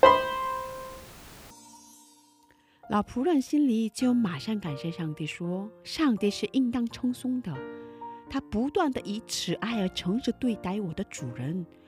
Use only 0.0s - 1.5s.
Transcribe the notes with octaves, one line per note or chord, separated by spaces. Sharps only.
C5 B5 C6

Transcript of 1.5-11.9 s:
老仆人心里就马上感谢上帝说：“上帝是应当称颂的，他不断的以慈爱而诚实对待我的主人，